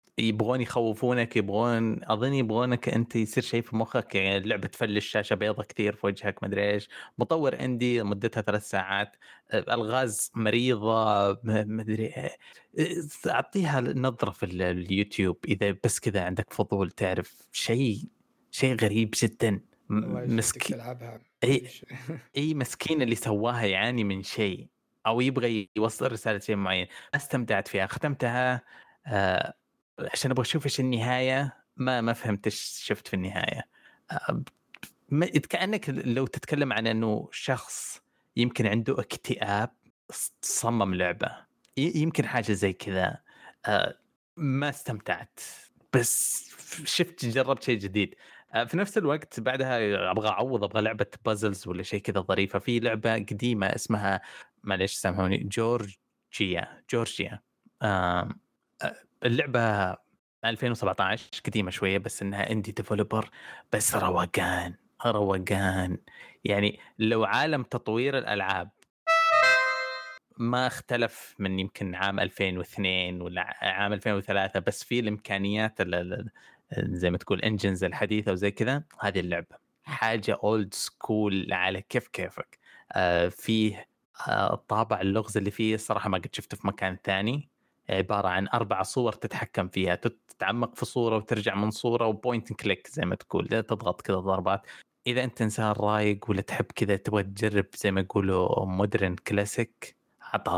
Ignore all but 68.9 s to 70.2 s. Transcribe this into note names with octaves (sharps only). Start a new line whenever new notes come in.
E5
D#5
C5